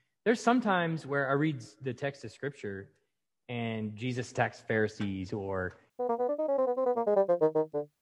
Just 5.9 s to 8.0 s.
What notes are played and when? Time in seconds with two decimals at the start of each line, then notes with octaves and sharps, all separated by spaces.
5.99 B3
6.09 A#3
6.19 B3
6.29 D4
6.39 D#4
6.48 C#4
6.58 C4
6.67 B3
6.77 C4
6.86 B3
6.96 A#3
7.06 G#3
7.16 G3
7.28 F3
7.42 D#3
7.55 D#3
7.74 D3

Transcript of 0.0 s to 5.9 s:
There's sometimes where I read the text of scripture and Jesus attacks Pharisees, or